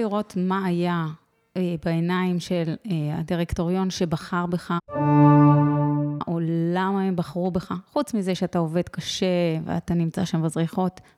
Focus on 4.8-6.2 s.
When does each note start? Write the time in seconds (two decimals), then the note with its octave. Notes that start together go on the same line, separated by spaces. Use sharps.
4.93 D3 D4